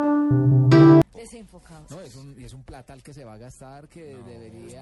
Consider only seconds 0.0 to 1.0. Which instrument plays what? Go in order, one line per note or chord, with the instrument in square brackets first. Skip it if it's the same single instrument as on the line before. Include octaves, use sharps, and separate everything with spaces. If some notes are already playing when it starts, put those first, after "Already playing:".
Already playing: [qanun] D4
[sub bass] C3
C3
[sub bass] D3 [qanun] E4 G4